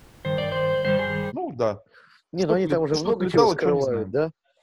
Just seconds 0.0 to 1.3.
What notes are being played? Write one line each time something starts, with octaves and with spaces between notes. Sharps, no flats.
G2 D#3 C5
D5
C5
G2 D#3 G3 C5
G#4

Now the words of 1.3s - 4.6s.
ну да, Не, ну они там уже много чего летало, чего не скрывают, да?